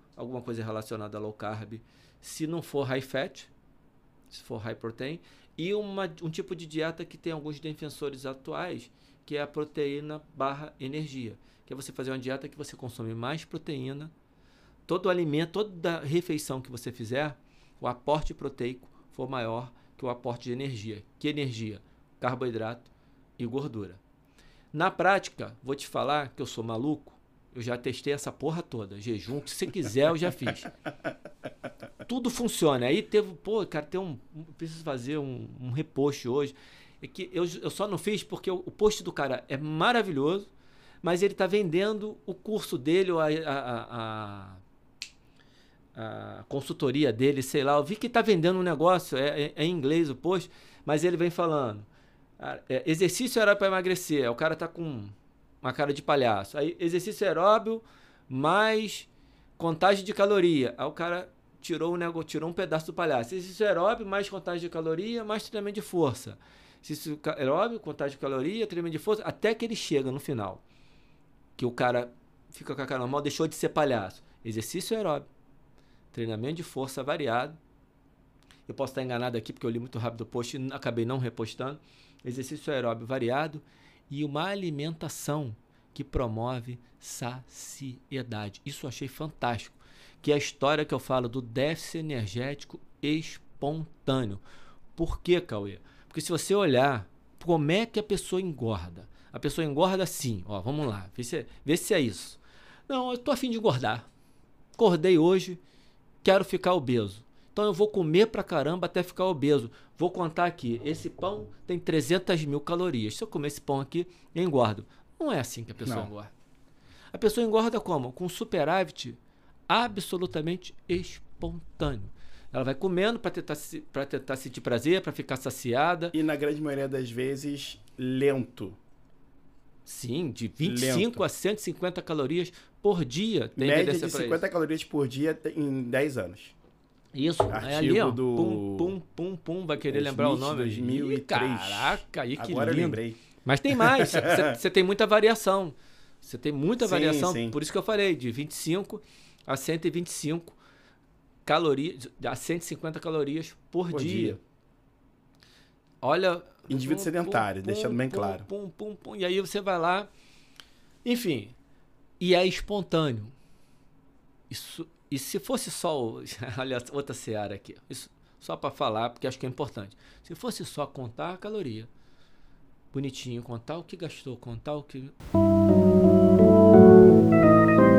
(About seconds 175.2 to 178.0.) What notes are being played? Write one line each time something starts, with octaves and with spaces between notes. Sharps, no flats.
G2 E4
F#3 D#4
G2 E4
A3 E4
A2 F#3 F#4
E3
E5
A2 D#4 D#5
D#5
G3 C4 C5